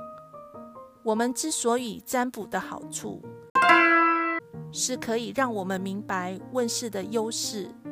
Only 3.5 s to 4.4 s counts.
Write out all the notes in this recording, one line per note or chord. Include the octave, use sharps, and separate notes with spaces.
C5
F5
E4